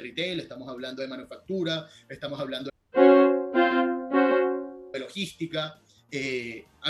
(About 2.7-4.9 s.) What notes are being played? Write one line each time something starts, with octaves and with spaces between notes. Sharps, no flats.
C#4 F#4 C5
C4 F4 C5
C#4 F#4 C5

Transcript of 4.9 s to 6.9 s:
de logística. Eh, a